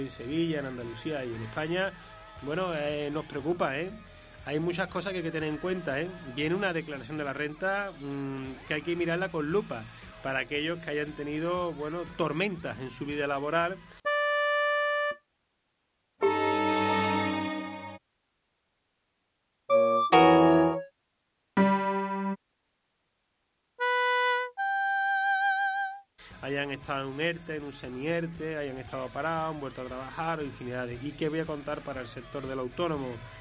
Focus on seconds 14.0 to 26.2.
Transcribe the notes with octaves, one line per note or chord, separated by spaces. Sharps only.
D5
G2 C#4 D#4 G4 A4
A#2 C#5 D6
F2 E3 E4 F#4 G#4 A#4 C#5
G3
B4
G5